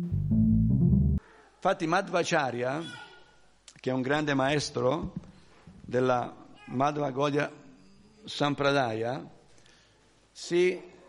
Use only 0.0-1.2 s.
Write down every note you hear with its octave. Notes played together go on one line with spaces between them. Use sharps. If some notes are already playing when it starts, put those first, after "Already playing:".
Already playing: F3
G1
A1 A3
A1
C3 G3
F3
D2 G3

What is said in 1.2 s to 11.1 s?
Infatti Madhvacharya, che è un grande maestro della Madhva Godia Sampradaya si,